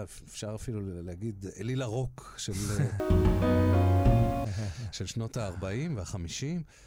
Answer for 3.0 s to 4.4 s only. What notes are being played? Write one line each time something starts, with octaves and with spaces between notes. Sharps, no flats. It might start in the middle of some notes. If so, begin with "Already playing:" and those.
Already playing: D#4 F#4
F2
F#2
B3 D#4
C#4 F4
A#2 C#4 F4